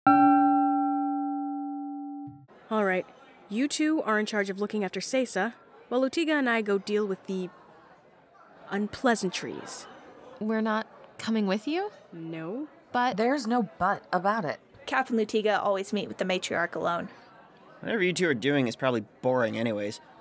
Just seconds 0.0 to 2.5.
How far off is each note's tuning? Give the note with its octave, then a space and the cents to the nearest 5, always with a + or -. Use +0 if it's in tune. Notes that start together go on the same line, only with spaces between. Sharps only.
D4 -40 G5 +0 E6 +45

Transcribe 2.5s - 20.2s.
All right, you two are in charge of looking after Cesa, while Lutiga and I go deal with the unpleasantries. We're not coming with you? No? But There's no but about it. Cap and Lutiga always meet with the matriarch alone. Whatever you two are doing is probably boring, anyways.